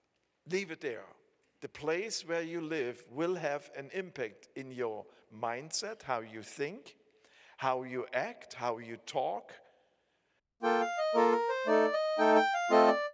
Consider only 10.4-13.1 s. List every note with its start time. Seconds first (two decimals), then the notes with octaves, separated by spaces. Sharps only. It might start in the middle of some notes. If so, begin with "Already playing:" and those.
10.62 A#3 F4 A4 G5
10.81 F5
10.98 D#5
11.14 A#3 F4 A4 A#4
11.32 A#4
11.49 C5
11.67 A3 D#4 A4 D5
11.93 D#5
12.18 A3 D#4 A4 G5
12.35 G5
12.54 F5
12.70 A3 C4 F4 A4 D#5
12.88 D5